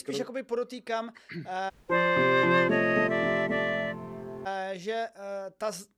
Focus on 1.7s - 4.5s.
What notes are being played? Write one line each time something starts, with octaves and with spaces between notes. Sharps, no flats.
F3 C5 D5
C3
F3
A3 C#5 D#5
A3
D5 E5
C3
A3 D5 E5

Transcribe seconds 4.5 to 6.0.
že uh, ta,